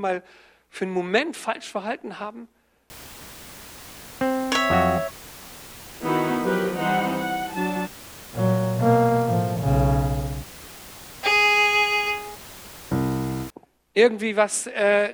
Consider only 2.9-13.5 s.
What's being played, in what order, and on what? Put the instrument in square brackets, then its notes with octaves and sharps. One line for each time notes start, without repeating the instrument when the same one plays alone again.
[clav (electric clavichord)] C4
[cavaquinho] C#5 E5
[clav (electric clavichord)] F2 F#3 F#4
[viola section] D#3 B3 D#4 E4 F#4
F3 F#3 G4 A#4 B4
E3 G3 C4 D#4 C5 F#5
F#5
F#3 D4 A5
[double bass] A#2 F#3
B2 A#3
A2 F3
B1 C#3
[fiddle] G#4
[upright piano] C2